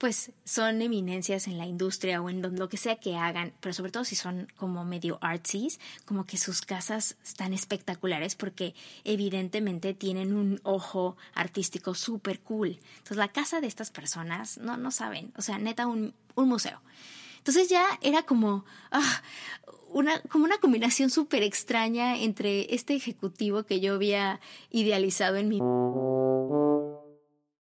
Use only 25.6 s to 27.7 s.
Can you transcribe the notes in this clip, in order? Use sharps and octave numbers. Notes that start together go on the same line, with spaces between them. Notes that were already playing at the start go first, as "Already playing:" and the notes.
Already playing: B2
C3
D3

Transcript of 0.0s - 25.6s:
pues son eminencias en la industria o en lo que sea que hagan, pero sobre todo si son como medio artsies, como que sus casas están espectaculares porque evidentemente tienen un ojo artístico súper cool. Entonces la casa de estas personas, no, no saben, o sea, neta un, un museo. Entonces ya era como, ah, una, como una combinación súper extraña entre este ejecutivo que yo había idealizado en mi